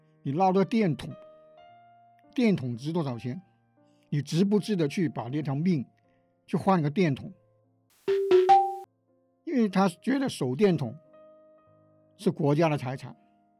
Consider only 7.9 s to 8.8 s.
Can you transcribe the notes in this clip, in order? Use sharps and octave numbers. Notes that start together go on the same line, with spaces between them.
G4
F#4
G5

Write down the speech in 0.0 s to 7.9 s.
你捞个电筒，电筒值多少钱？你值不值得去把那条命去换个电筒？